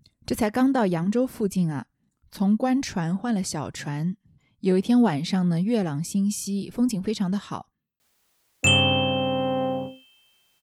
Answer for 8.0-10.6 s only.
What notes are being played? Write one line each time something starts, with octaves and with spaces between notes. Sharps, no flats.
G2 C#3 C4 E7 G7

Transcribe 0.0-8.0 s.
这才刚到扬州附近啊，从官船换了小船。有一天晚上呢，月朗星稀，风景非常的好。